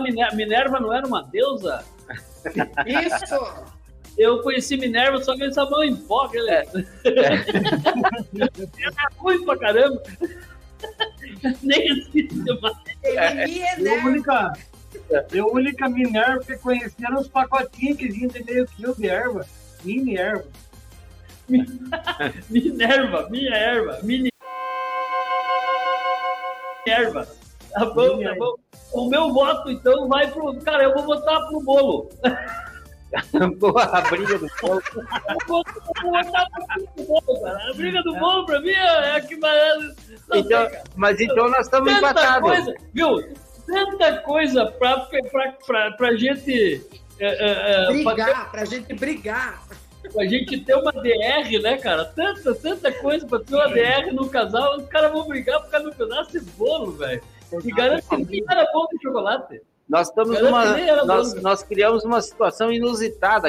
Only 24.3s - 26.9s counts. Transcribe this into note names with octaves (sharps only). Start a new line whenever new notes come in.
C5 F#5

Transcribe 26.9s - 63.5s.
erva. Tá bom, Mini tá erva. bom. O meu voto, então, vai pro. Cara, eu vou votar pro bolo. Boa, a briga do. Eu vou, eu vou votar pro bolo, cara. A briga do bolo, pra mim, é a que mais. Não sei, Então, mas então nós estamos Tanta empatados. coisa, viu? Tanta coisa pra, pra, pra, pra gente. É, é, é, pra, Brigar, pra gente brigar. pra gente ter uma DR, né, cara? Tanta, tanta coisa pra ter uma DR no casal, os caras vão brigar por causa do pedaço de bolo, velho. E garante que nem era bolo de chocolate. Nós estamos numa, nós, nós criamos uma situação inusitada